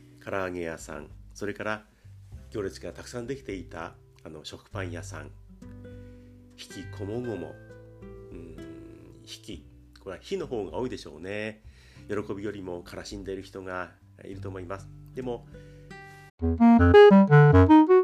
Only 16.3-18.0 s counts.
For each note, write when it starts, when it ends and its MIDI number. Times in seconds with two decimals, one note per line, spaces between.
16.42 16.53 40
16.60 16.75 58
16.79 16.90 41
16.93 17.08 68
17.11 17.23 55
17.30 17.52 50
17.53 17.63 42
17.69 17.82 63
17.89 17.99 66